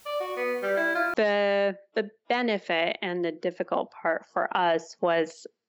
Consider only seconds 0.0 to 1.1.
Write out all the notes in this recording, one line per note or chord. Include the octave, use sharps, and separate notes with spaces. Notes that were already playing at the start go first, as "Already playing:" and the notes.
D5
F#4
B3
G3
E4
F4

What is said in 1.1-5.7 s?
the the benefit and the difficult part for us was